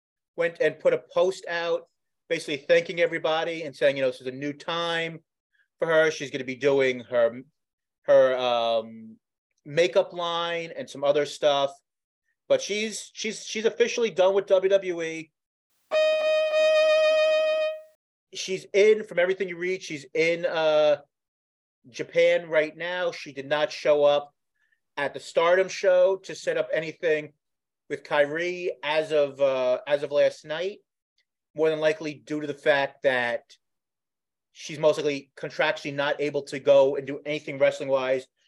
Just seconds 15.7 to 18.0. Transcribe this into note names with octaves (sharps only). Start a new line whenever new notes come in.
D#5
D#5
D#5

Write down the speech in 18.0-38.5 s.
She's in from everything you read. She's in uh, Japan right now. She did not show up at the Stardom show to set up anything with Kairi as of uh, as of last night. More than likely due to the fact that she's most likely contractually not able to go and do anything wrestling wise